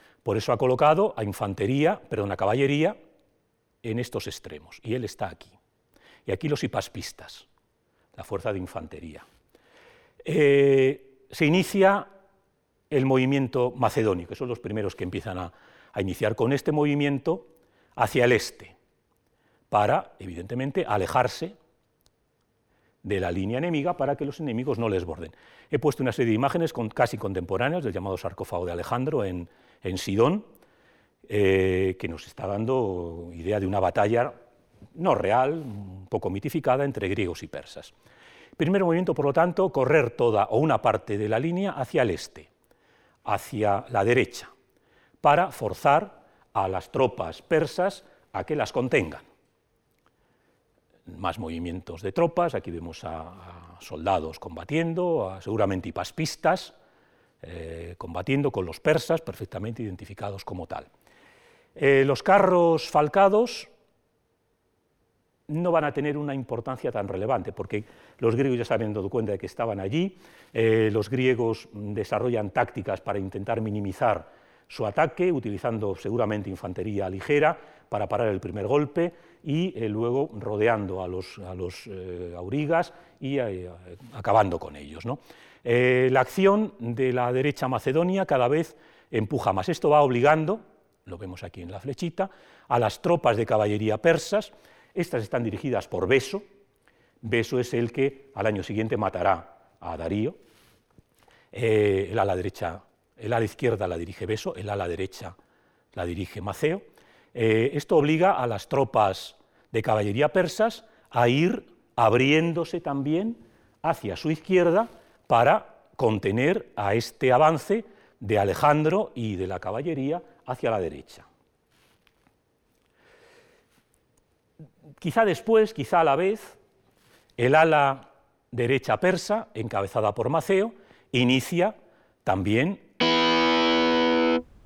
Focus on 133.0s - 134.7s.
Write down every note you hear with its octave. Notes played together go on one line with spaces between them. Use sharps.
B3 E4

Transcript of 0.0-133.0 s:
Por eso ha colocado a infantería, perdón, a caballería en estos extremos, y él está aquí. Y aquí los hipaspistas, la fuerza de infantería. Eh, se inicia el movimiento macedónico, son los primeros que empiezan a iniciar con este movimiento hacia el este para, evidentemente, alejarse de la línea enemiga para que los enemigos no les borden. He puesto una serie de imágenes casi contemporáneas del llamado sarcófago de Alejandro en, Sidón, eh, que nos está dando idea de una batalla no real, un poco mitificada entre griegos y persas. Primer movimiento, por lo tanto, correr toda o una parte de la línea hacia el este, hacia la derecha, para forzar a las tropas persas a que las contengan más movimientos de tropas, aquí vemos a, soldados combatiendo, seguramente hipaspistas, eh, combatiendo con los persas, perfectamente identificados como tal. Eh, los carros falcados no van a tener una importancia tan relevante, porque los griegos ya se habían dado cuenta de que estaban allí, eh, los griegos desarrollan tácticas para intentar minimizar su ataque, utilizando seguramente infantería ligera para parar el primer golpe y eh, luego rodeando a los, eh, aurigas y eh, acabando con ellos. la acción de la derecha macedonia cada vez empuja más. Esto va obligando, lo vemos aquí en la flechita, a las tropas de caballería persas. Estas están dirigidas por Beso. Beso es el que al año siguiente matará a Darío. el ala derecha el ala izquierda la dirige Beso, el ala derecha la dirige Maceo. Eh, esto obliga a las tropas de caballería persas a ir abriéndose también hacia su izquierda para contener a este avance de Alejandro y de la caballería hacia la derecha. Quizá después, quizá a la vez, el ala derecha persa, encabezada por Maceo, inicia también